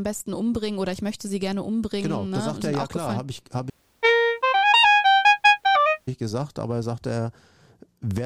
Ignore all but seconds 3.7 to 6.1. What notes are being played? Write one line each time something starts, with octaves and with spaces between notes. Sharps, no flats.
A#4
C5
G5
G#5
A#5
G#5
G5
G#5
G#5
G5
D5
D#5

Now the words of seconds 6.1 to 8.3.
ich gesagt, aber er sagt er, wer